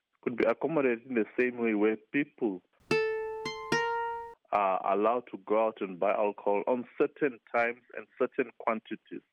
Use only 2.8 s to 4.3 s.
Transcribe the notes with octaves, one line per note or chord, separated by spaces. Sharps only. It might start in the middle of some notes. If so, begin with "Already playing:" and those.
A4
C6
A#4